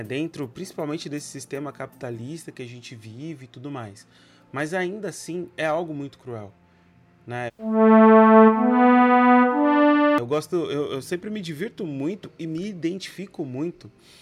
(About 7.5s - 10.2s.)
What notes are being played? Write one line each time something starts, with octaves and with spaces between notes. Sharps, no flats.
A3
B3
D4